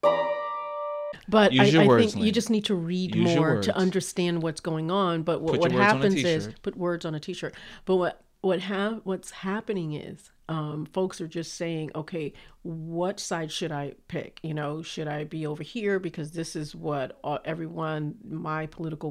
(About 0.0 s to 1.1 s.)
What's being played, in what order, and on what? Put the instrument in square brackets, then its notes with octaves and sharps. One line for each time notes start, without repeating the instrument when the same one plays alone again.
[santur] D5 A#5 B5